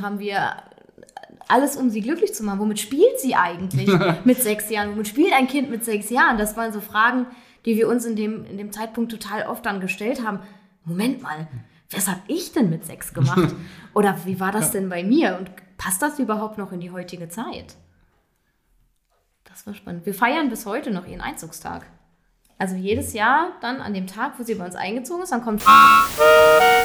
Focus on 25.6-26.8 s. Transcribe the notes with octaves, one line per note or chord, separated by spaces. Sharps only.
C#6 E6 F6
A#4 D#5
A#4 F#5